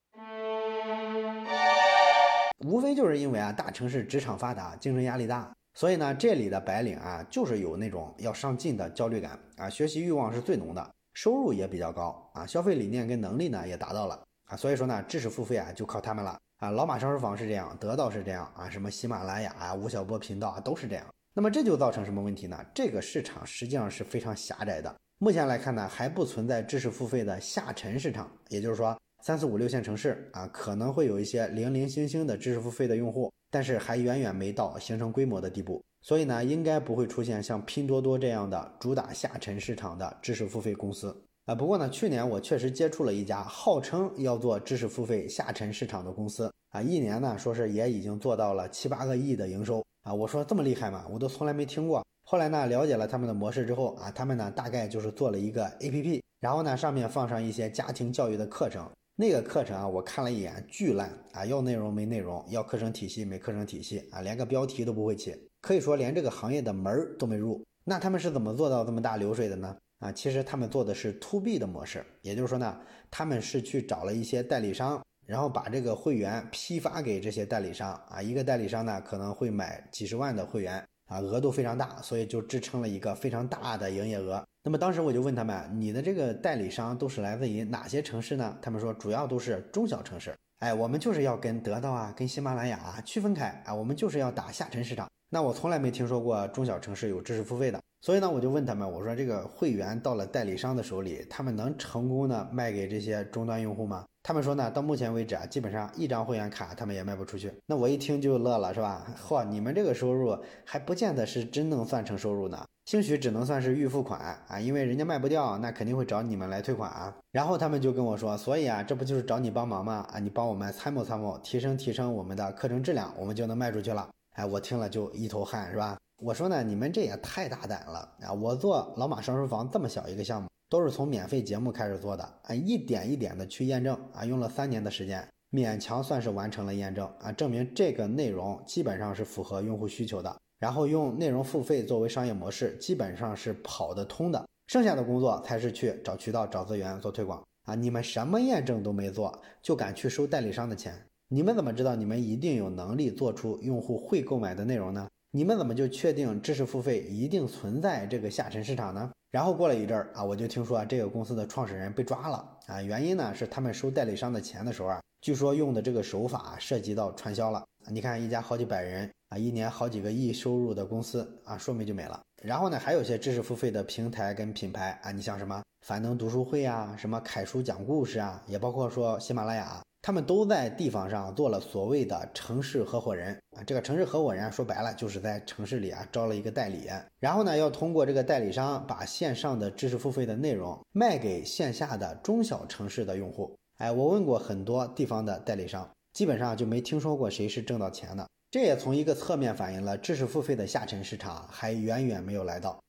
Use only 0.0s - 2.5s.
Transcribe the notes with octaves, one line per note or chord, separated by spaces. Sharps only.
A3
D5 F#5 G5 A5 A#5 D6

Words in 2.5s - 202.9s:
无非就是因为啊，大城市职场发达，竞争压力大。所以呢，这里的白领啊，就是有那种要上进的焦虑感啊，学习欲望是最浓的，收入也比较高啊，消费理念跟能力呢也达到了啊，所以说呢，知识付费啊就靠他们了啊，老马上书房是这样，得到是这样啊，什么喜马拉雅啊、吴晓波频道啊都是这样。那么这就造成什么问题呢？这个市场实际上是非常狭窄的。目前来看呢，还不存在知识付费的下沉市场，也就是说，三四五六线城市啊，可能会有一些零零星星的知识付费的用户，但是还远远没到形成规模的地步。所以呢，应该不会出现像拼多多这样的主打下沉市场的知识付费公司啊。不过呢，去年我确实接触了一家号称要做知识付费下沉市场的公司啊，一年呢说是也已经做到了七八个亿的营收啊。我说这么厉害吗？我都从来没听过。后来呢，了解了他们的模式之后啊，他们呢大概就是做了一个 APP，然后呢上面放上一些家庭教育的课程。那个课程啊，我看了一眼，巨烂啊！要内容没内容，要课程体系没课程体系啊，连个标题都不会起，可以说连这个行业的门儿都没入。那他们是怎么做到这么大流水的呢？啊，其实他们做的是 to B 的模式，也就是说呢，他们是去找了一些代理商，然后把这个会员批发给这些代理商啊，一个代理商呢可能会买几十万的会员啊，额度非常大，所以就支撑了一个非常大的营业额。那么当时我就问他们，你的这个代理商都是来自于哪些城市呢？他们说主要都是中小城市。哎，我们就是要跟得到啊，跟喜马拉雅啊区分开啊，我们就是要打下沉市场。那我从来没听说过中小城市有知识付费的，所以呢，我就问他们，我说这个会员到了代理商的手里，他们能成功的卖给这些终端用户吗？他们说呢，到目前为止啊，基本上一张会员卡他们也卖不出去。那我一听就乐了，是吧？嚯，你们这个收入还不见得是真能算成收入呢。兴许只能算是预付款啊，因为人家卖不掉，那肯定会找你们来退款啊。然后他们就跟我说，所以啊，这不就是找你帮忙吗？啊，你帮我们参谋参谋，提升提升我们的课程质量，我们就能卖出去了。哎，我听了就一头汗，是吧？我说呢，你们这也太大胆了啊！我做老马上书房这么小一个项目，都是从免费节目开始做的，啊，一点一点的去验证啊，用了三年的时间，勉强算是完成了验证啊，证明这个内容基本上是符合用户需求的。然后用内容付费作为商业模式，基本上是跑得通的。剩下的工作才是去找渠道、找资源、做推广啊！你们什么验证都没做，就敢去收代理商的钱？你们怎么知道你们一定有能力做出用户会购买的内容呢？你们怎么就确定知识付费一定存在这个下沉市场呢？然后过了一阵儿啊，我就听说啊，这个公司的创始人被抓了啊，原因呢是他们收代理商的钱的时候啊，据说用的这个手法涉及到传销了。你看一家好几百人啊，一年好几个亿收入的公司啊，说没就没了。然后呢，还有些知识付费的平台跟品牌啊，你像什么樊登读书会啊，什么凯叔讲故事啊，也包括说喜马拉雅。他们都在地方上做了所谓的城市合伙人啊，这个城市合伙人说白了就是在城市里啊招了一个代理，然后呢要通过这个代理商把线上的知识付费的内容卖给线下的中小城市的用户。哎，我问过很多地方的代理商，基本上就没听说过谁是挣到钱的。这也从一个侧面反映了知识付费的下沉市场还远远没有来到。